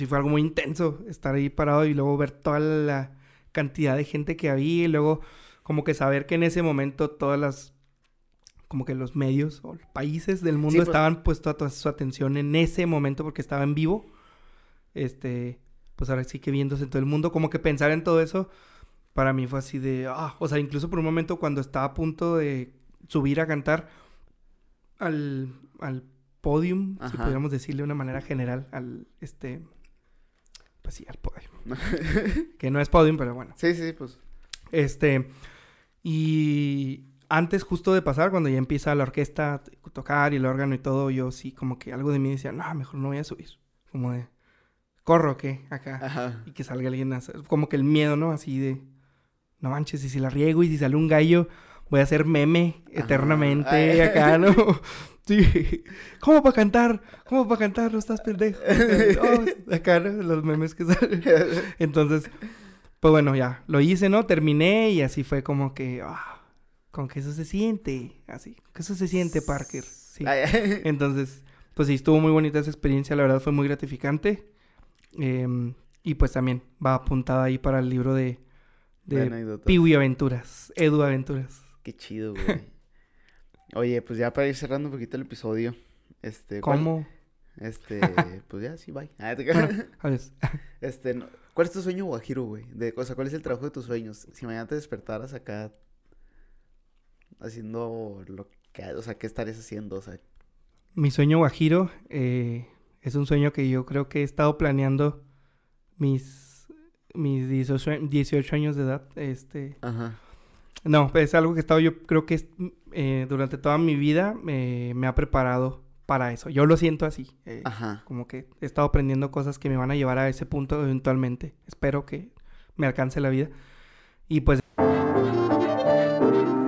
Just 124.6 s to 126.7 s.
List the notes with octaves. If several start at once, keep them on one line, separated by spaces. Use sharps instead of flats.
G1 F2 D3 A3 C4 A4
A#2 G3 C4 G4
F4
A2 A3 D4 D#4
F4
D#5
C5
D#3 A3 D4 D5
C3 G3 A#3 D#4 A4
G4
F4